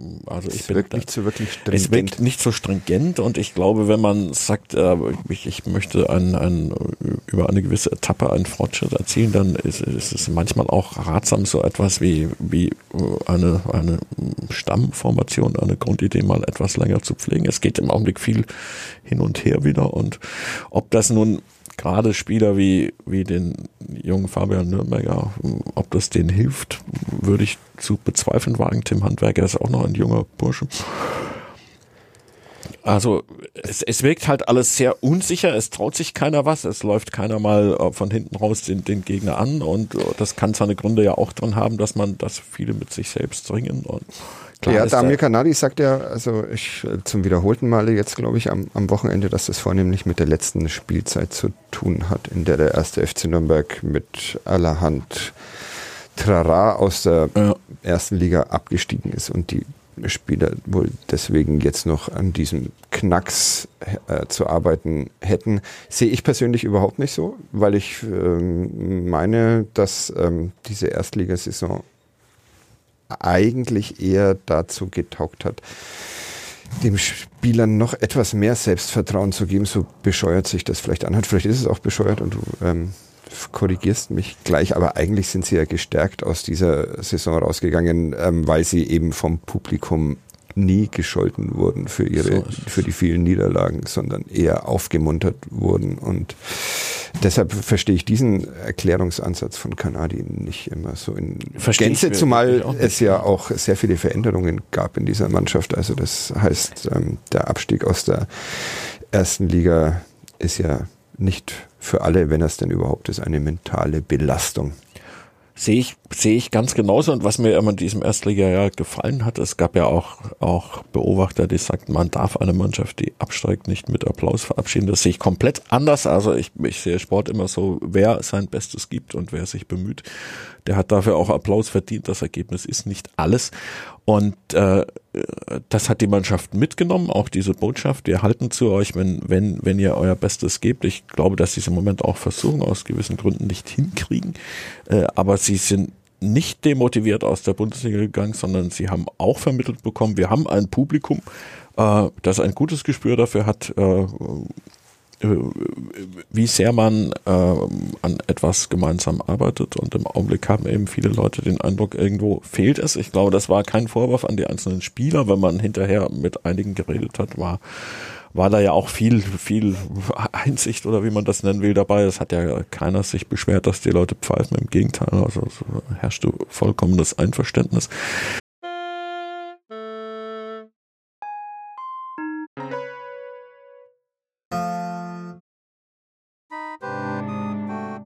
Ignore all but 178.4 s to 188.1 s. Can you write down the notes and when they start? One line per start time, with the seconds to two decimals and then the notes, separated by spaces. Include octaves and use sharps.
178.64 F4
179.71 A3
181.22 G#5
181.78 C6
182.18 D#4
182.57 C#3 C4 A#5
182.71 B4 C#5 B5
184.52 F3 A3
186.51 D#4 B5
186.82 G#2 C3 D4 G4 B4 C5
187.28 D#6
187.69 A3 F#4 G5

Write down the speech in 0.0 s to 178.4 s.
also ich Es bin wirkt da, nicht so wirklich es wirkt stringent. nicht so stringent und ich glaube, wenn man sagt, äh, ich, ich möchte ein, ein, über eine gewisse Etappe einen Fortschritt erzielen, dann ist, ist es manchmal auch ratsam, so etwas wie, wie äh, eine, eine Stammformation, eine Grundidee mal etwas länger zu pflegen. Es geht im Augenblick viel hin und her wieder und ob das nun gerade Spieler wie, wie den jungen Fabian Nürnberger, ob das denen hilft, würde ich zu bezweifeln wagen. Tim Handwerker ist auch noch ein junger Bursche. Also es, es wirkt halt alles sehr unsicher, es traut sich keiner was, es läuft keiner mal äh, von hinten raus den, den Gegner an und äh, das kann seine Gründe ja auch drin haben, dass man, dass viele mit sich selbst ringen und klar ja, Damir Kanadi sagt ja, also ich äh, zum wiederholten Male jetzt, glaube ich, am, am Wochenende, dass das vornehmlich mit der letzten Spielzeit zu tun hat, in der der erste FC Nürnberg mit allerhand Trara aus der Ja. ersten Liga abgestiegen ist und die Spieler wohl deswegen jetzt noch an diesem Knacks äh, zu arbeiten hätten, sehe ich persönlich überhaupt nicht so, weil ich ähm, meine, dass ähm, diese Erstligasaison eigentlich eher dazu getaugt hat, dem Spielern noch etwas mehr Selbstvertrauen zu geben, so bescheuert sich das vielleicht anhört. Vielleicht ist es auch bescheuert und du ähm, korrigierst mich gleich, aber eigentlich sind sie ja gestärkt aus dieser Saison rausgegangen, ähm, weil sie eben vom Publikum nie gescholten wurden für ihre, So für die vielen Niederlagen, sondern eher aufgemuntert wurden und deshalb verstehe ich diesen Erklärungsansatz von Kanadi nicht immer so in Verstehe Gänze, zumal es ja auch sehr viele Veränderungen gab in dieser Mannschaft. Also das heißt, ähm, der Abstieg aus der ersten Liga ist ja nicht für alle, wenn es denn überhaupt ist, eine mentale Belastung. Sehe ich, sehe ich ganz genauso. Und was mir immer in diesem Erstliga-Jahr gefallen hat, es gab ja auch, auch Beobachter, die sagten, man darf eine Mannschaft, die absteigt, nicht mit Applaus verabschieden. Das sehe ich komplett anders. Also ich, ich sehe Sport immer so, wer sein Bestes gibt und wer sich bemüht, der hat dafür auch Applaus verdient. Das Ergebnis ist nicht alles. Und äh, das hat die Mannschaft mitgenommen, auch diese Botschaft. Wir halten zu euch, wenn, wenn, wenn ihr euer Bestes gebt. Ich glaube, dass sie es im Moment auch versuchen, aus gewissen Gründen nicht hinkriegen. Äh, aber sie sind nicht demotiviert aus der Bundesliga gegangen, sondern sie haben auch vermittelt bekommen, wir haben ein Publikum, äh, das ein gutes Gespür dafür hat, äh, wie sehr man äh, an etwas gemeinsam arbeitet und im Augenblick haben eben viele Leute den Eindruck, irgendwo fehlt es. Ich glaube, das war kein Vorwurf an die einzelnen Spieler, wenn man hinterher mit einigen geredet hat, war war da ja auch viel, viel Einsicht oder wie man das nennen will dabei. Es hat ja keiner sich beschwert, dass die Leute pfeifen. Im Gegenteil, also herrschte vollkommenes Einverständnis.